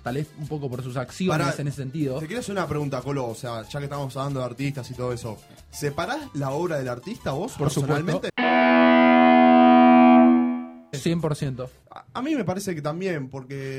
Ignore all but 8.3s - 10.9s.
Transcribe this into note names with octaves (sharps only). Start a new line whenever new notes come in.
B3 E4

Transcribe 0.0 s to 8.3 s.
tal vez un poco por sus acciones en ese sentido. Te quiero hacer una pregunta, Colo, o sea, ya que estamos hablando de artistas y todo eso, ¿separás la obra del artista vos Por supuesto, personalmente?